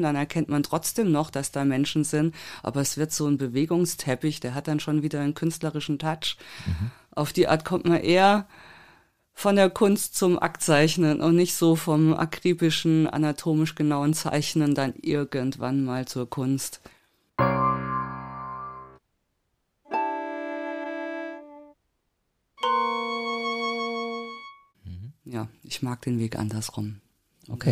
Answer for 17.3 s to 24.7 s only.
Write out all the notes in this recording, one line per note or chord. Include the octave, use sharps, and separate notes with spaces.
C2 C#5 C6 D6
D4 E4 G4 A5
E4
A#3 B4 A#5 C6 C#6